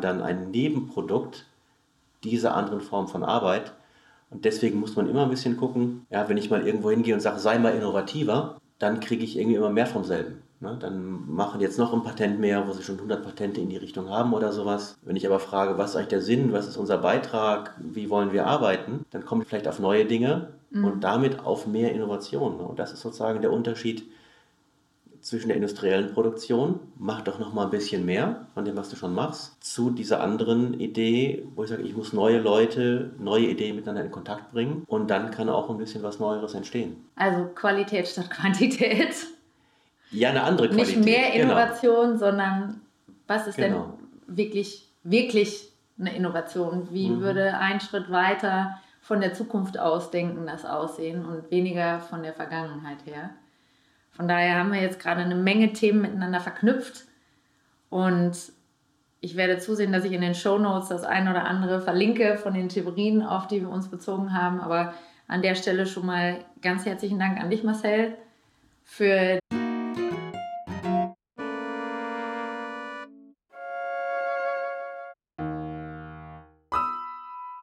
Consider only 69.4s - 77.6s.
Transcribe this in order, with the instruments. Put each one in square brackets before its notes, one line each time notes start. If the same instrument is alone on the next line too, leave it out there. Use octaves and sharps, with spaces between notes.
[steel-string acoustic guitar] A#3 D#4 E4 F#4
F4 A4 D5 D#5
E3 F#4 G#4
F5
F2 C3 G3 D#5
D#2 F#3 F4 G4 E5 F5
[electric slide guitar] A3 C#4 A4 [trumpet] A#3 [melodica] B4 D5
[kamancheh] C#5 F5
[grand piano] D#2
B5 D#6 E6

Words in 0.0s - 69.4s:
dann ein Nebenprodukt dieser anderen Form von Arbeit. Und deswegen muss man immer ein bisschen gucken, ja, wenn ich mal irgendwo hingehe und sage, sei mal innovativer, dann kriege ich irgendwie immer mehr vom selben. Ne? Dann machen jetzt noch ein Patent mehr, wo sie schon 100 Patente in die Richtung haben oder sowas. Wenn ich aber frage, was ist eigentlich der Sinn, was ist unser Beitrag, wie wollen wir arbeiten, dann kommt vielleicht auf neue Dinge mhm. und damit auf mehr Innovation. Ne? Und das ist sozusagen der Unterschied zwischen der industriellen Produktion, mach doch noch mal ein bisschen mehr von dem, was du schon machst, zu dieser anderen Idee, wo ich sage, ich muss neue Leute, neue Ideen miteinander in Kontakt bringen und dann kann auch ein bisschen was Neueres entstehen. Also Qualität statt Quantität. Ja, eine andere Qualität. Nicht mehr genau. Innovation, genau. sondern was ist genau. denn wirklich, wirklich eine Innovation? Wie mhm. würde ein Schritt weiter von der Zukunft ausdenken das aussehen und weniger von der Vergangenheit her? Von daher haben wir jetzt gerade eine Menge Themen miteinander verknüpft und ich werde zusehen, dass ich in den Show Notes das ein oder andere verlinke von den Theorien, auf die wir uns bezogen haben. Aber an der Stelle schon mal ganz herzlichen Dank an dich, Marcel, für